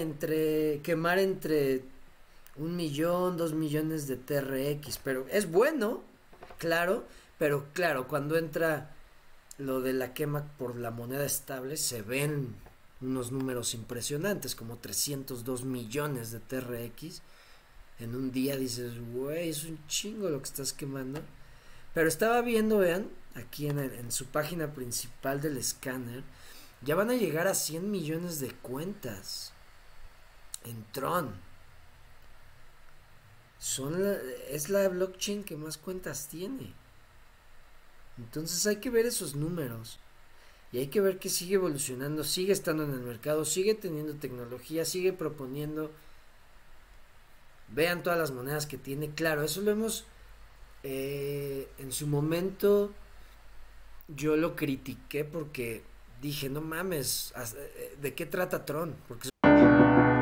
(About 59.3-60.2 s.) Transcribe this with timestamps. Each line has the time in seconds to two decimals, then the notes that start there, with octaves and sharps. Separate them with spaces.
59.44 C#2 D4
59.62 B2
59.79 B2
59.97 B2